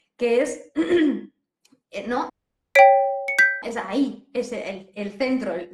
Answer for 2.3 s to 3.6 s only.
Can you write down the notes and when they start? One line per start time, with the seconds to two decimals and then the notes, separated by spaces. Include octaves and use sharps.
2.75 C#5 G5 B6 D7
3.28 C#7
3.39 G6 B6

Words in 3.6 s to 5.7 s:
Es ahí, es el, centro,